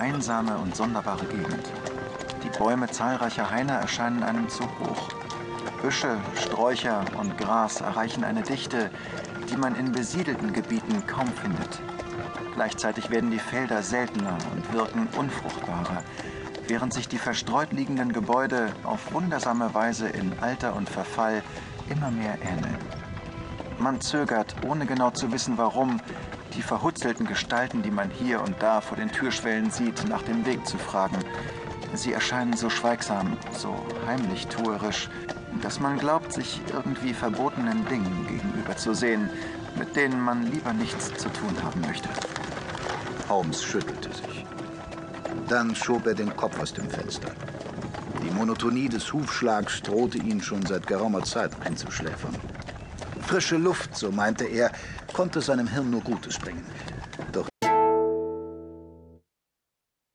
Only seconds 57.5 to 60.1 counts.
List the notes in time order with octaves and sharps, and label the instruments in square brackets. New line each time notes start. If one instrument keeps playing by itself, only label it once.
[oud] E2 E4 A4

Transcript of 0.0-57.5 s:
einsame und sonderbare Gegend. Die Bäume zahlreicher Haine erscheinen einem zu hoch. Büsche, Sträucher und Gras erreichen eine Dichte, die man in besiedelten Gebieten kaum findet. Gleichzeitig werden die Felder seltener und wirken unfruchtbarer während sich die verstreut liegenden Gebäude auf wundersame Weise in Alter und Verfall immer mehr ähneln. Man zögert, ohne genau zu wissen warum, die verhutzelten Gestalten, die man hier und da vor den Türschwellen sieht, nach dem Weg zu fragen. Sie erscheinen so schweigsam, so heimlich tuerisch, dass man glaubt, sich irgendwie verbotenen Dingen gegenüber zu sehen, mit denen man lieber nichts zu tun haben möchte. Holmes schüttelte sich. Dann schob er den Kopf aus dem Fenster. Die Monotonie des Hufschlags drohte ihn schon seit geraumer Zeit einzuschläfern. Frische Luft, so meinte er, konnte seinem Hirn nur Gutes bringen. Doch